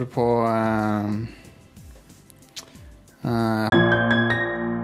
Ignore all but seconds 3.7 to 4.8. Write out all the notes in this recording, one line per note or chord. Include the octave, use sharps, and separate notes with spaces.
A#1 A#2 F3 G#6
G6
G#6
A#6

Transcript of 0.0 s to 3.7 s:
du på uh, eh,